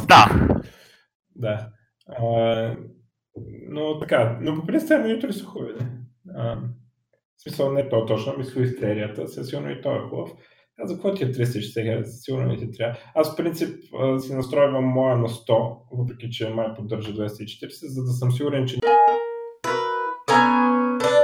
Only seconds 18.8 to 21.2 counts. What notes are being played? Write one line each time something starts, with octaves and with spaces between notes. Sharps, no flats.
A#4 D#5 G#5
A#4
E4 F#4 A#4 B4
B3 C#4 A4 G#5 A#5
D4 A4 B4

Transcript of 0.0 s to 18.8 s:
Да. Да. А, но така, но по принцип монитори са хубави. В смисъл не то точно, мисля истерията, със сигурно и то е хубав. А за какво ти е 360 Hz? Сигурно не ти трябва. Аз в принцип си настройвам моя на 100, въпреки че май поддържа 240, за да съм сигурен, че